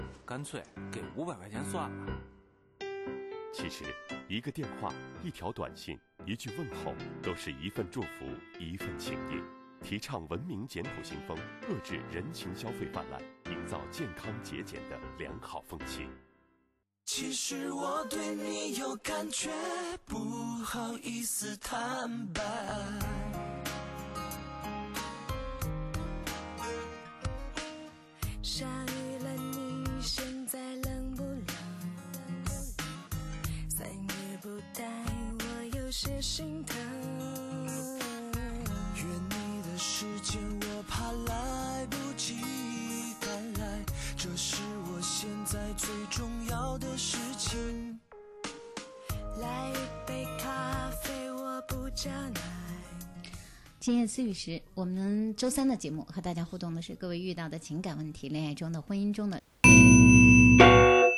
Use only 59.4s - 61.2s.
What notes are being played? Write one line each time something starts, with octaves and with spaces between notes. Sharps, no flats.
B1 A2 B3 E7
F#4 B4 F5